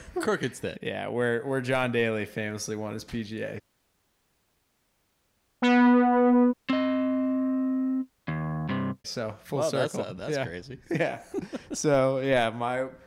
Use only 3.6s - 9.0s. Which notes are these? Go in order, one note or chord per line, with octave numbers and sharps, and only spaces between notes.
B3
C4 D#5
D#2
G2 C3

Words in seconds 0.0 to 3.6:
Crooked stick. yeah, where where John Daly famously won his PGA.